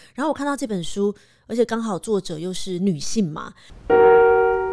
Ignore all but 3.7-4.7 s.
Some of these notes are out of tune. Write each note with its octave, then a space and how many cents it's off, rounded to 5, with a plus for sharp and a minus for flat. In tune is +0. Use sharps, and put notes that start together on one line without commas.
F#4 +40 A#4 +0